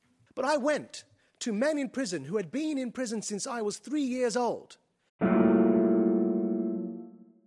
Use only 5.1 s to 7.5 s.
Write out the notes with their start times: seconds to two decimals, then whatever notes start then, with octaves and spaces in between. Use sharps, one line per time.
5.21 F#3 G3 A3 A#3 E4 F4